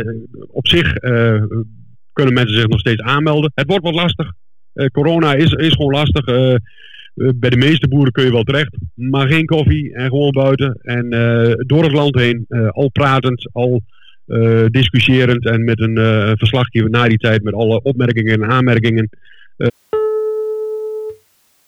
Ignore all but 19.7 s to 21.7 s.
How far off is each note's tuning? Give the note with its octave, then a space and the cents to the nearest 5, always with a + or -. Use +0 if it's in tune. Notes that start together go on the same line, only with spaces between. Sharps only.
A4 -30